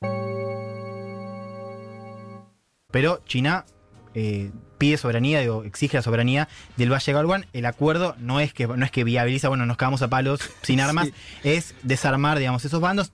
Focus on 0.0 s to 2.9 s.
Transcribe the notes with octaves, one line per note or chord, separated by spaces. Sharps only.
A2 G3 G4 C#5 C#7